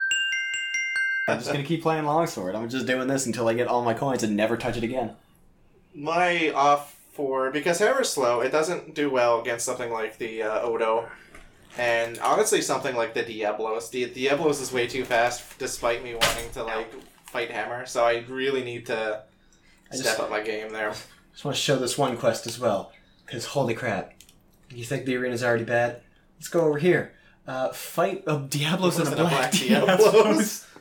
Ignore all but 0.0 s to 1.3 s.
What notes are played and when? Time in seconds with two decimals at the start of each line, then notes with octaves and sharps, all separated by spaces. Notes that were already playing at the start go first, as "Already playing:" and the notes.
Already playing: G6
0.11 F7
0.32 C7
0.54 F7
0.74 C7
0.96 G6